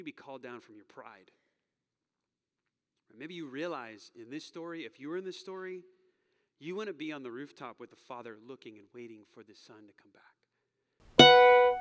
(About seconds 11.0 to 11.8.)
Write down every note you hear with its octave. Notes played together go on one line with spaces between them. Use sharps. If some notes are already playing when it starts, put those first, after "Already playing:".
B4 F#5